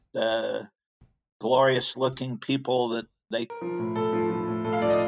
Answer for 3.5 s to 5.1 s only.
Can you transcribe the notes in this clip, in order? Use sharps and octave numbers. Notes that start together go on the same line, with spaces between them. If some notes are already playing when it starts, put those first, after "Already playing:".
Already playing: A#4
F3
A2
A2 A4
F3
F3
A2
A2 A4
F5
F3 D5
D#5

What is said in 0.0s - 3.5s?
uh, glorious looking people that they